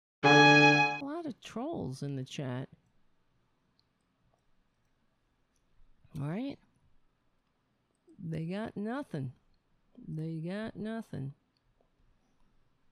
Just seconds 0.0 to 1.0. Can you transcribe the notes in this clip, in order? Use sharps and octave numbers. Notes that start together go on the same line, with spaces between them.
D3 G#5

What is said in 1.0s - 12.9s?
lot of trolls in the chat. All right. They got nothing. They got nothing.